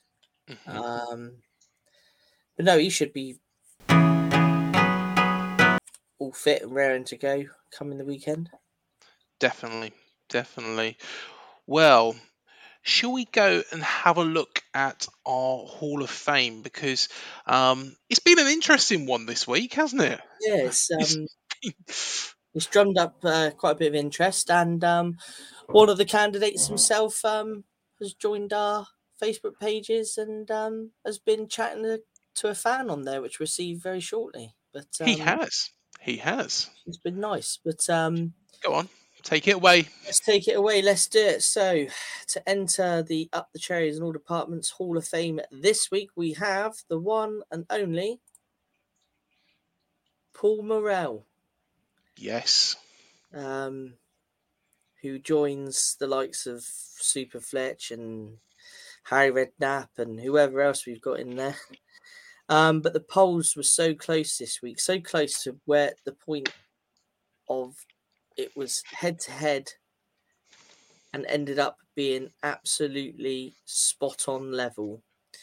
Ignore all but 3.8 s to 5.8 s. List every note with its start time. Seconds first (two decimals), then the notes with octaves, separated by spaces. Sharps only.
3.89 C#3 E3 B3 G#4
4.31 C#3 E3 B3 G#4
4.74 F#3 B3 G#4 B4
5.17 F#3 B3 G#4 B4
5.59 F#3 B3 E4 B4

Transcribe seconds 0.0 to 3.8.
Mhm. Um, but no, he should be